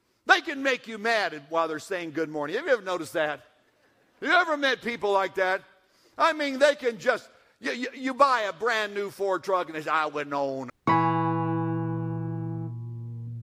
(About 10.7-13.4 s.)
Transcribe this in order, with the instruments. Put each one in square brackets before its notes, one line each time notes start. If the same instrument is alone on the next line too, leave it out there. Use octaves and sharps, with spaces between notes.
[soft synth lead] A#2 [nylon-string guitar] E3 [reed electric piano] G#5 B5 C#6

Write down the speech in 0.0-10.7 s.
They can make you mad while they're saying good morning. Have you ever noticed that? You ever met people like that? I mean, they can just, you, you, you, buy a brand new Ford truck and they say, I wouldn't own